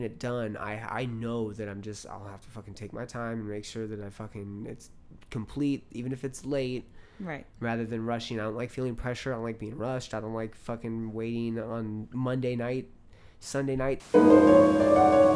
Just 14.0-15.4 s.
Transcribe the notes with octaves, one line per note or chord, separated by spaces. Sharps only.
G#2 F3 A#3 D#4 B4
C5
C#5
D5
F#5
C#5